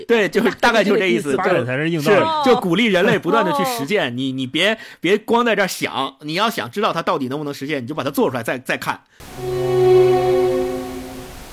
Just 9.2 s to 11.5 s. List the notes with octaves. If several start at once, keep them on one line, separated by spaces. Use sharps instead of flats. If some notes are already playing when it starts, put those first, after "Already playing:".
C3 F#4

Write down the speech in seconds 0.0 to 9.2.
对，就是大概就是这意思，就发展才是硬道理。哦就鼓励人类不断的去实践。你你别别光在这儿想，你要想知道它到底能不能实现，你就把它做出来再再看，